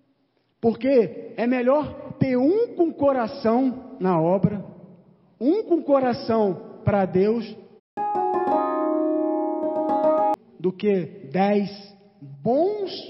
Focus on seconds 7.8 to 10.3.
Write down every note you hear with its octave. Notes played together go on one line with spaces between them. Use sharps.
G#4
F#4
F4
C#4 D#4
D#4
D#4
C#4
D#4
G#4